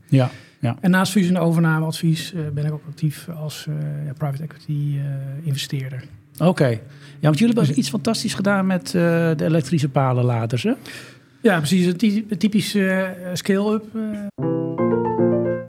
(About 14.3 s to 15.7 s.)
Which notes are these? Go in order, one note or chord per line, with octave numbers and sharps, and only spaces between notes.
C3 E3
A#2 F3 C5 C6
A#4 A#5
A4 A5
A#2 F3 C5
D5
C5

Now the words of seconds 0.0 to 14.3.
Ja, ja. En naast fusie- en overnameadvies eh, ben ik ook actief als eh, ja, private equity eh, investeerder. Oké. Ja, want jullie hebben iets fantastisch gedaan met de elektrische palenlaters, hè? Ja, precies. Een ty- een typische scale-up